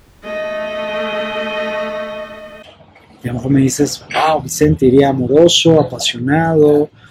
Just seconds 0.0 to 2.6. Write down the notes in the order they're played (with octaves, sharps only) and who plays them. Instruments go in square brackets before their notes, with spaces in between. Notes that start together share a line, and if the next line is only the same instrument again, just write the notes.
[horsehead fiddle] A3 D#5